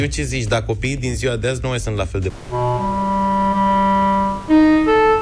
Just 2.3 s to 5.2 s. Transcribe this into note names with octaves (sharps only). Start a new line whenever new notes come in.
B2
G3
G3
D#4
A4